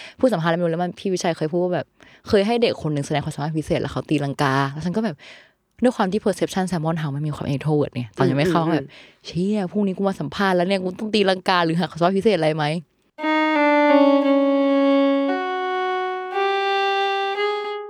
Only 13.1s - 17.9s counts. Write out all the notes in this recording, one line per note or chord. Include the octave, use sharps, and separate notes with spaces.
D#4
D4
C#4
C#4
F#4
G4
G#4